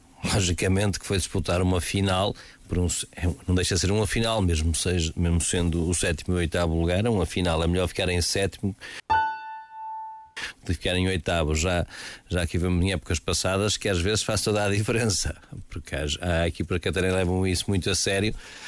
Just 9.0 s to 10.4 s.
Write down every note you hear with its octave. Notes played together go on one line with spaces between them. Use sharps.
A5 F#6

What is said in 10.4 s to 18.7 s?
do que ficar em oitavo. Já, já aqui vemos em épocas passadas que às vezes faz toda a diferença porque há, há equipas que levam isso muito a sério